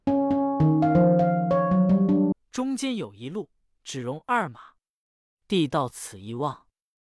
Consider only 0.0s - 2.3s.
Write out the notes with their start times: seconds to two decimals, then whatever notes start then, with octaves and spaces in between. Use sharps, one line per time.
0.07 C#4
0.31 C#4
0.60 D#3
0.82 F5
0.95 F3
1.19 F5
1.51 C#5
1.71 F#3
1.89 G3
2.09 D4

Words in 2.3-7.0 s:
中间有一路，只容二马。弟到此一望，